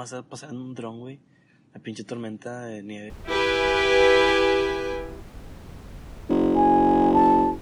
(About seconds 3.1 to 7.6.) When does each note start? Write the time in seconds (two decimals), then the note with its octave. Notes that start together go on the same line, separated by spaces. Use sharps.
3.29 E4 G4 B4 G#5
6.29 F#1
6.55 G#5
7.13 A5